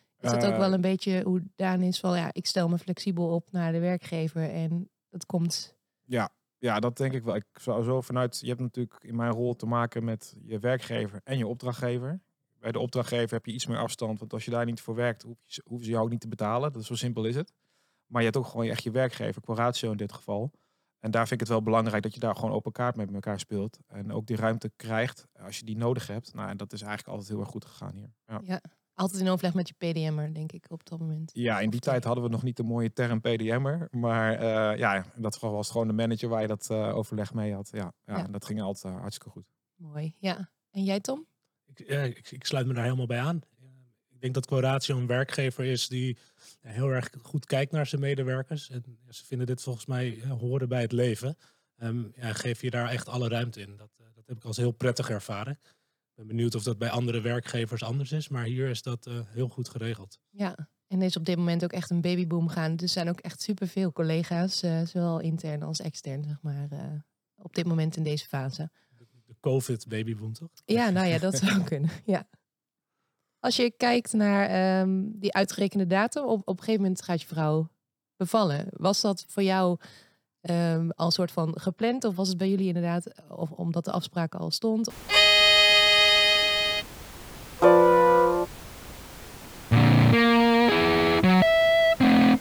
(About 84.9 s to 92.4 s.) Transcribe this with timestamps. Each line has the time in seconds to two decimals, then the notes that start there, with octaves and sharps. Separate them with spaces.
85.09 G#4 D#5
87.62 F3 B4 D5
89.72 A#2 D3
90.13 A#3
90.68 E4 G#4
91.24 F#3
91.42 E5
92.01 A3 C4